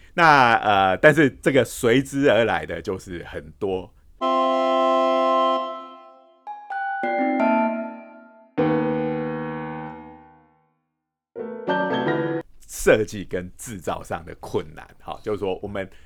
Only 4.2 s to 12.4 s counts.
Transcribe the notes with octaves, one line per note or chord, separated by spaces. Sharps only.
C4 F4 E5 C6
G#5
G5 F#6
B3 F4 D5 G5 C7
C4 D#4
A#3 D#5 E5 A5 F6 D7
D#2 B3
A3 B3 A#4
F#3 C#4 D5 A5 G6 G7
C2 A3 B3 A5 G#6 G7
D2 E3 F3 B4 F6 A#6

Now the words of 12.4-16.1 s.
设计跟制造上的困难。哈，就是说我们